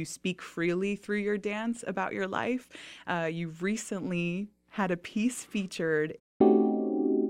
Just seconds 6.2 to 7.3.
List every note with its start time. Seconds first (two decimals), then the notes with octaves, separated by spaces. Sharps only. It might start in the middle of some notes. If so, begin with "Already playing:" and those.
6.40 A3 C4 C#4 D#4 F#4 G4